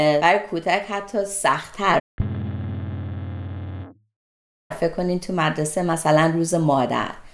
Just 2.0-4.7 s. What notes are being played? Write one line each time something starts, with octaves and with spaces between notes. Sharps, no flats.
F#2 A2 C3 G#3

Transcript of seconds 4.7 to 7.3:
فکر کنین تو مدرسه مثلا روز مادر.